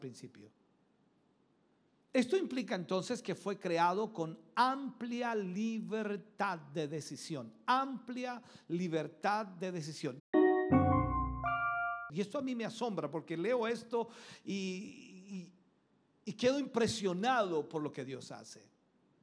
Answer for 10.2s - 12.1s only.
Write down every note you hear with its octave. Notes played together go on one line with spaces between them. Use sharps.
D#4 F#4 A#6
F#2 D3 C4 F#5 C#6
B1 C6
F5 D6 F6